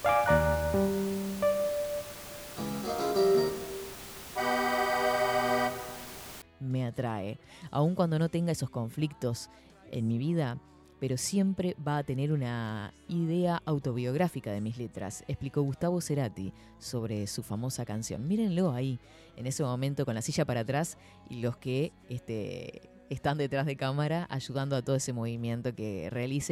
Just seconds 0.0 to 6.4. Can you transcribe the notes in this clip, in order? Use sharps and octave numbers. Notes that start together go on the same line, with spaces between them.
D5 F5 G#5 D6
D#2 D5 A#5 F#6
G3
D5
C#2 E3
F#3 A#3 D#4
C#3 F3 C#4 E4 F4
F3 G3 G4 E5 A#5
D#2 C3 A#5
B2 G4 D#5 F#5 B5 G6